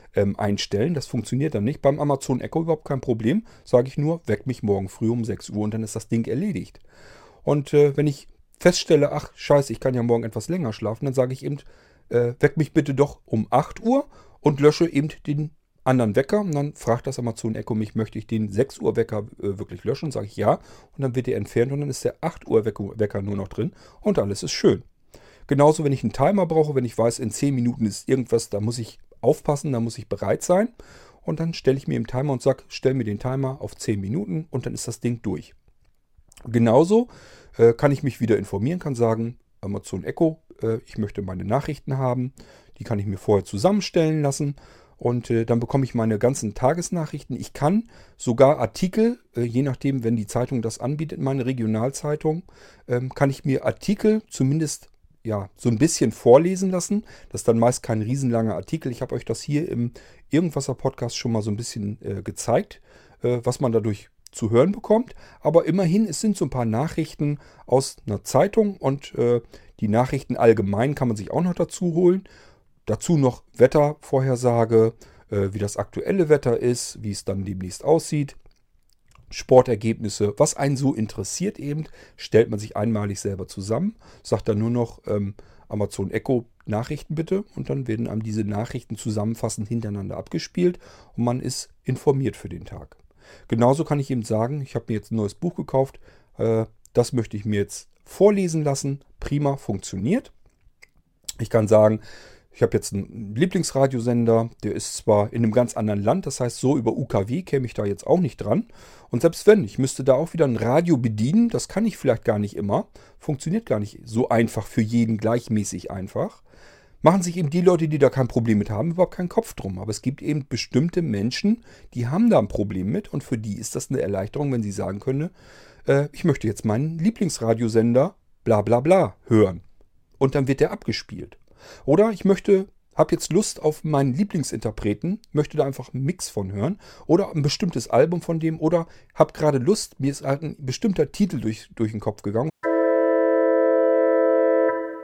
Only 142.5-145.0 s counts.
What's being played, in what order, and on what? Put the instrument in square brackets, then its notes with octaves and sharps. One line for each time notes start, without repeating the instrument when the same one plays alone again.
[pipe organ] E4 A4 C5 D5 E5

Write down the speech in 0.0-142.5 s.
ähm, einstellen. Das funktioniert dann nicht. Beim Amazon Echo überhaupt kein Problem. Sage ich nur, weck mich morgen früh um 6 Uhr und dann ist das Ding erledigt. Und äh, wenn ich feststelle, ach scheiße, ich kann ja morgen etwas länger schlafen, dann sage ich eben, äh, weck mich bitte doch um 8 Uhr und lösche eben den anderen Wecker und dann fragt das Amazon Echo mich, möchte ich den 6 Uhr Wecker äh, wirklich löschen? Sage ich ja und dann wird der entfernt und dann ist der 8 Uhr Wecker nur noch drin und alles ist schön. Genauso, wenn ich einen Timer brauche, wenn ich weiß, in 10 Minuten ist irgendwas, da muss ich aufpassen, da muss ich bereit sein und dann stelle ich mir im Timer und sage, stell mir den Timer auf 10 Minuten und dann ist das Ding durch. Genauso äh, kann ich mich wieder informieren, kann sagen, Amazon Echo, äh, ich möchte meine Nachrichten haben, die kann ich mir vorher zusammenstellen lassen und äh, dann bekomme ich meine ganzen Tagesnachrichten. Ich kann sogar Artikel, äh, je nachdem, wenn die Zeitung das anbietet, meine Regionalzeitung, ähm, kann ich mir Artikel zumindest ja, so ein bisschen vorlesen lassen. Das ist dann meist kein riesenlanger Artikel. Ich habe euch das hier im Irgendwasser Podcast schon mal so ein bisschen äh, gezeigt, äh, was man dadurch zu hören bekommt. Aber immerhin, es sind so ein paar Nachrichten aus einer Zeitung und äh, die Nachrichten allgemein kann man sich auch noch dazu holen. Dazu noch Wettervorhersage, äh, wie das aktuelle Wetter ist, wie es dann demnächst aussieht. Sportergebnisse, was einen so interessiert eben, stellt man sich einmalig selber zusammen, sagt dann nur noch ähm, Amazon Echo Nachrichten bitte und dann werden einem diese Nachrichten zusammenfassend hintereinander abgespielt und man ist informiert für den Tag. Genauso kann ich eben sagen, ich habe mir jetzt ein neues Buch gekauft, äh, das möchte ich mir jetzt vorlesen lassen, prima funktioniert. Ich kann sagen, ich habe jetzt einen Lieblingsradiosender, der ist zwar in einem ganz anderen Land, das heißt, so über UKW käme ich da jetzt auch nicht dran. Und selbst wenn, ich müsste da auch wieder ein Radio bedienen, das kann ich vielleicht gar nicht immer. Funktioniert gar nicht so einfach für jeden gleichmäßig einfach. Machen sich eben die Leute, die da kein Problem mit haben, überhaupt keinen Kopf drum. Aber es gibt eben bestimmte Menschen, die haben da ein Problem mit und für die ist das eine Erleichterung, wenn sie sagen können, äh, ich möchte jetzt meinen Lieblingsradiosender bla bla bla hören. Und dann wird der abgespielt. Oder ich möchte, habe jetzt Lust auf meinen Lieblingsinterpreten, möchte da einfach einen Mix von hören. Oder ein bestimmtes Album von dem. Oder habe gerade Lust, mir ist halt ein bestimmter Titel durch, durch den Kopf gegangen